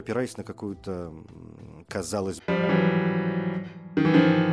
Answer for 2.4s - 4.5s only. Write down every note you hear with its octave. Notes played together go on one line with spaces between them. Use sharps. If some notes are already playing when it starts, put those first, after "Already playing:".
F3 G3
G3
E3 F#3
D#3
E3
D#3 F3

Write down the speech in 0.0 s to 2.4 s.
опираясь на какую-то, казалось